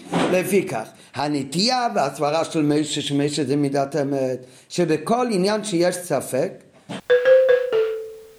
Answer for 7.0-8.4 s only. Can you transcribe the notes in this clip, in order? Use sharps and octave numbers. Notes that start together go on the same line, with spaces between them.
B4
C5
B4
A4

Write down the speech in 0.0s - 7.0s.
לפיכך, הנטייה והסברה של משה, שמשה זה מידת האמת, שבכל עניין שיש ספק,